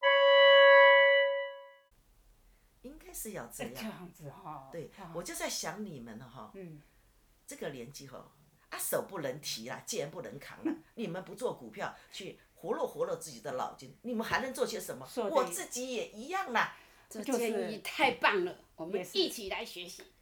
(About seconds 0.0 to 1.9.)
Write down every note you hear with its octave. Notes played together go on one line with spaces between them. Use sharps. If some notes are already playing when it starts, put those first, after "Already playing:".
C#5 B5